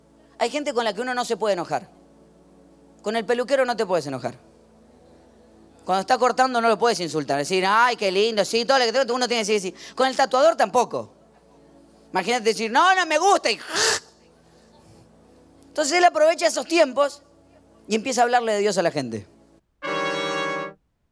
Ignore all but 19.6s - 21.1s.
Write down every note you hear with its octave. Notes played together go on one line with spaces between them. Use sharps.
D#3 E3 G3 D4 C#5